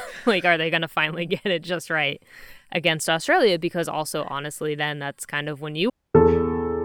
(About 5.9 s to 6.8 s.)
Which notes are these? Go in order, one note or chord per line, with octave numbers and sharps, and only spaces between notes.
E2 A4